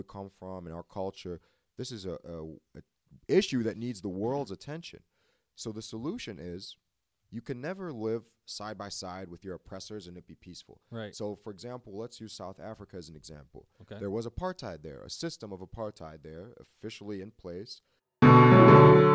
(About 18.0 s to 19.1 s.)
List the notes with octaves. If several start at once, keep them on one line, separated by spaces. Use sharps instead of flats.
B2 D3
F#3
E3
D3 F#3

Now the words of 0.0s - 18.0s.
we come from and our culture. This is a, a, a issue that needs the world's attention. So the solution is You can never live side by side with your oppressors and it be peaceful. Right. So, for example, let's use South Africa as an example. Okay. There was apartheid there, a system of apartheid there, officially in place